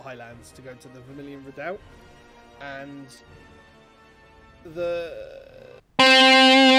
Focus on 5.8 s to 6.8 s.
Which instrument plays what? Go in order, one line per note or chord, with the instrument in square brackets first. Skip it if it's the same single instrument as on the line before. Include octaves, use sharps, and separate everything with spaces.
[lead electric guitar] C4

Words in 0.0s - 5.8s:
Highlands to go to the Vermilion Redoubt, and the